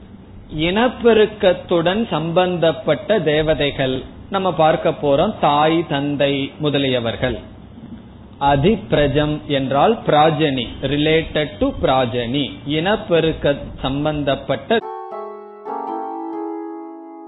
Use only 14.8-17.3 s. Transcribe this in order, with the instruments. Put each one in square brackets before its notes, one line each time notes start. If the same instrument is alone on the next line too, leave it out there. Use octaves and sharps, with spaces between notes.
[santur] F#4 A4 G5 C#6
G#3 E5 C#6
A#3 C#4 G4 A4
E4 A4 G5
G#4